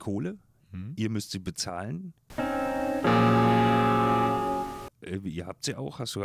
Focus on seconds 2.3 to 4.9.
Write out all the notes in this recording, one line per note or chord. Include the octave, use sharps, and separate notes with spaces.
C4 C#4 D#4
A#2 F3 F#3 C#4 G#4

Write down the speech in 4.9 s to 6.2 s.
Äh, ihr habt sie auch, hast du